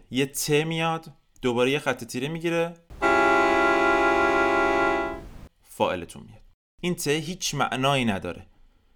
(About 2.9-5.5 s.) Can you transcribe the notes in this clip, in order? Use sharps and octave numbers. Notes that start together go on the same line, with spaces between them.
G#3 C#4 E4 F4 G4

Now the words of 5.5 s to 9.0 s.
فاعلتون میاد. این ت هیچ معنایی نداره.